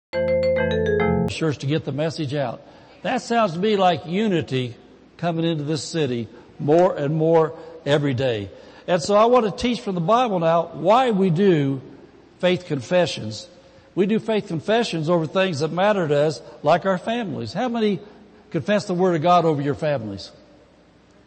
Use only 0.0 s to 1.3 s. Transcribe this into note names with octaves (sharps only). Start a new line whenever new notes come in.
F2 E3 A3 C5
C5
C5
F2 E3 A3 B4
A4
G#4
E2 C3 F3 A3